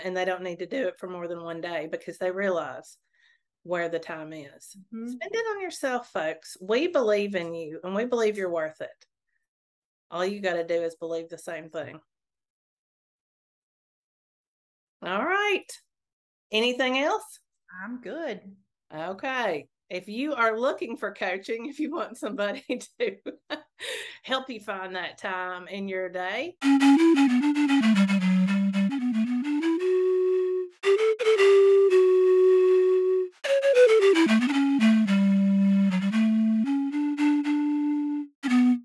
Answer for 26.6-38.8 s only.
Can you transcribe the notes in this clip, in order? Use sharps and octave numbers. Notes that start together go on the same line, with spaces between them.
C#4
C#4
E4
C#4
B3
D4
D4
C#4
A3
G3
G3
F#3
G3
G3
C#4
B3
A3
B3
D4
E4
F#4
G4
A4
B4
A4
G4
F#4
D5
C#5
C#5
B4
A4
G4
E4
A3
B3
D4
C#4
A3
G3
F#3
G3
A3
C#4
D4
D4
D4
C#4
B3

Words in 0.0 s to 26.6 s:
and they don't need to do it for more than one day because they realize where the time is. Mm-hmm. spend it on yourself folks. We believe in you and we believe you're worth it. All you got to do is believe the same thing. All right. Anything else? I'm good. Okay if you are looking for coaching, if you want somebody to help you find that time in your day,